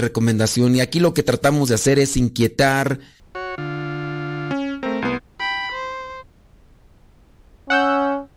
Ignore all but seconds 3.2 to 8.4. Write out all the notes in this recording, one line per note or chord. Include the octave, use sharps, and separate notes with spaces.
F#4 C#5
D3 F4
C#4
A3 C4 A#4
C2 B3 C6
G5 B5
C5
C#4 F#5 E6 G6